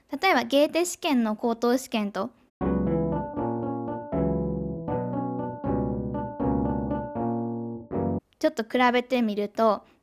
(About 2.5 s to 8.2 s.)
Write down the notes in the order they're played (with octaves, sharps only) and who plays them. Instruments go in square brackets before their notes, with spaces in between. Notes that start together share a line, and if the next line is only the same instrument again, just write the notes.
[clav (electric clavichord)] C#2 C#3 F#3 G3 B3 F#4
E3 E4
D4
A#2 A#3 C#4 D4
C#4
D4
C#2 C#3 E3 F#3 E4
B2 F#3 B3 D4
C#4
D4
C#2 B2 G3 C#4
D4
C#2 B2 A#3 C#4
D4
D4
A#2 A#3 C#4
F#2 C#3 E3 G3 A#3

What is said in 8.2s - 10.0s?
ちょっと比べてみると、